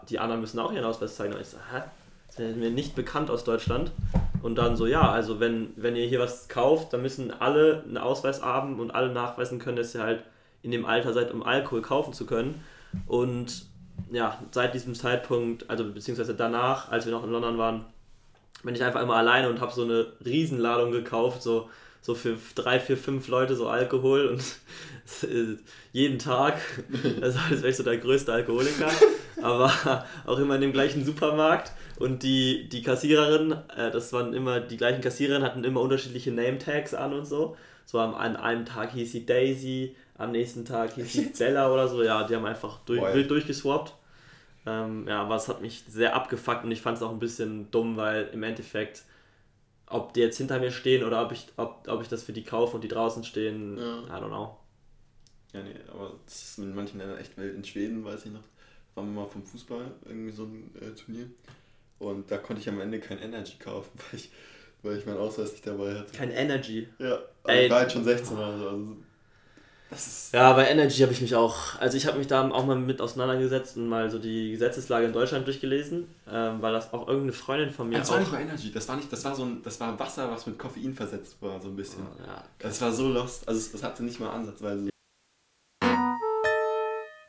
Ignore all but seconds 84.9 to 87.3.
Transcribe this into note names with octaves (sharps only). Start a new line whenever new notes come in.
F#2 A#3 B3
B3 A#5
A4
D#5 A6